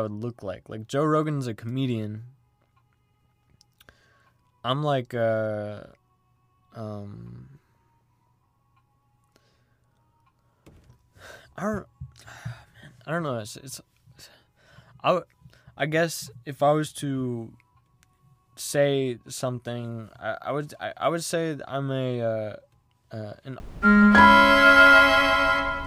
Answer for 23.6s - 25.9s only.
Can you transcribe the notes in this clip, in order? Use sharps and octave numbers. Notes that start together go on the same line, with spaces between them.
G#3 F6
C#4 E5 B5 C6 G#6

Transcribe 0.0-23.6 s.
would look like. Like joe rogan's a comedian. I'm like uh um I don't, man, I don't know. It's, it's I, I guess if I was to say something, I, I would I, I would say I'm a uh, uh, an